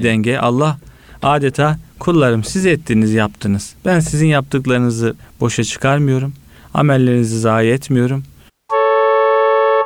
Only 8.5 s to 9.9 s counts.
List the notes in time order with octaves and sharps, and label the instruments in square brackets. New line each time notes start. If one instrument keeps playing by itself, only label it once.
[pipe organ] A4 C#5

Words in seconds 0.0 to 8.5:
denge. Allah adeta kullarım siz ettiniz yaptınız. Ben sizin yaptıklarınızı boşa çıkarmıyorum. Amellerinizi zayi etmiyorum.